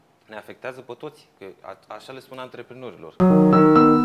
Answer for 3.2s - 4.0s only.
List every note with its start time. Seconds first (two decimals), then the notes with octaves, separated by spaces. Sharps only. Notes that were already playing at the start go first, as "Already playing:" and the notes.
Already playing: F#3 D#6
3.30 D#3
3.53 D#3 E6
3.76 B3 E6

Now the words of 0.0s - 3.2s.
ne afectează pe toți. Că a, așa le spun antreprenorilor.